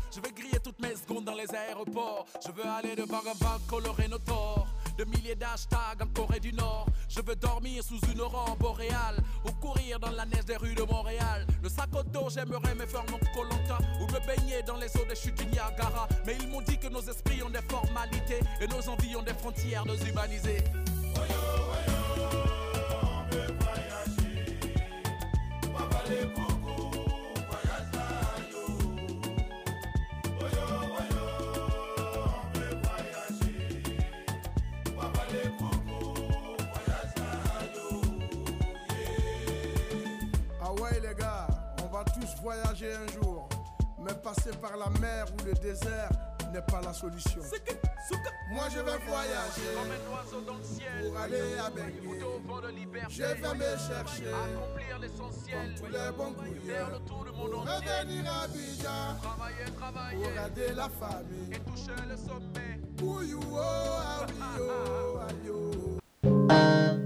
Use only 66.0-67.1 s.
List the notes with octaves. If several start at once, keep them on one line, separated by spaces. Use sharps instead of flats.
C#3 G3 C5
D#3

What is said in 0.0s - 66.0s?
Je veux griller toutes mes secondes dans les aéroports. Je veux aller de vague en vague, colorer nos torts. De milliers d'hashtags en Corée du Nord. Je veux dormir sous une aurore boréale. Ou courir dans la neige des rues de Montréal. Le sac au dos, j'aimerais me faire mon colanta. Ou me baigner dans les eaux des chutes du Niagara. Mais ils m'ont dit que nos esprits ont des formalités. Et nos envies ont des frontières déshumanisées. Wabale voyager un jour, mais passer par la mer ou le désert, n'est pas la solution. Moi je vais voyager pour aller à Bengay. Je vais me chercher Accomplir l'essentiel. tous les bons. Faire le tour du monde Pour entier. revenir à Abidjan, Travailler, travailler. pour garder la famille. Et toucher le sommet. Oh, ah yo.